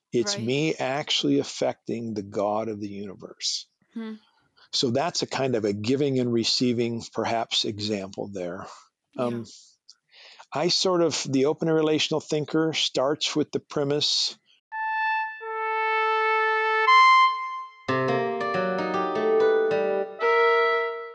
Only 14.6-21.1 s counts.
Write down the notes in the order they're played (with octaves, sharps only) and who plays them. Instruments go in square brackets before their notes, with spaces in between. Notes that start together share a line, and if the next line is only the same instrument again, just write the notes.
[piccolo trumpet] A5
A4
C6
[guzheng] C3
A#3
D5
F#3
D#4
G4
A3
B4
G3
[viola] A#4 [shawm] E5